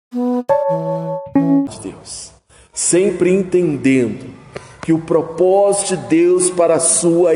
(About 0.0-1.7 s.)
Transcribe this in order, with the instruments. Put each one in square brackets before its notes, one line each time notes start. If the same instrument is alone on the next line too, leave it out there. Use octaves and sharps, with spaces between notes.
[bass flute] B3
[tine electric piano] C#5 A5 [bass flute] D5
[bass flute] E3
[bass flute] E3 [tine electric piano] C#4